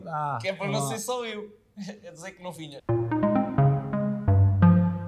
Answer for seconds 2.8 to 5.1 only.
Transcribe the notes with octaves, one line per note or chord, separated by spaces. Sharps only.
A#2 F4
D#4
G#3
C4
C#3
G#3
G2
F3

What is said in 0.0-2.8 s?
Ah, Que é para não ah. ser só eu. É dizer que não vinha.